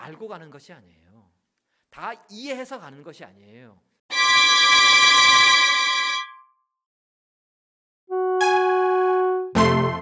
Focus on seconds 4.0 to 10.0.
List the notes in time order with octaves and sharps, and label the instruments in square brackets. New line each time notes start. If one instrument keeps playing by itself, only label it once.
[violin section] C6 D6 G#6 B6 D7
[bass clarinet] F#4
[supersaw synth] G#5
[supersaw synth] F2 A3 C6 [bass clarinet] C3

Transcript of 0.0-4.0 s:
알고 가는 것이 아니에요. 다 이해해서 가는 것이 아니에요.